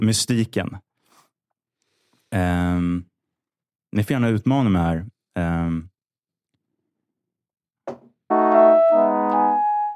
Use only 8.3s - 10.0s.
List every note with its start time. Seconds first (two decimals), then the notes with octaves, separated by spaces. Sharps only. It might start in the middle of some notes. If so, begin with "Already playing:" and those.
Already playing: A3 D#4 F#4
8.52 E5
8.92 G#3 B3 D#4
9.33 G#5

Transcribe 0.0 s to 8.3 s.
Mystiken. Um, ni får gärna utmana mig här. Um,